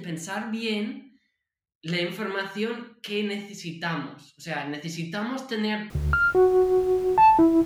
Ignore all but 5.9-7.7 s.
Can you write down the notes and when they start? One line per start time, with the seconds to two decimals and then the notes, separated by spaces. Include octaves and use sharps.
5.95 D2
6.13 F6
6.35 F#4
7.18 A5
7.39 E4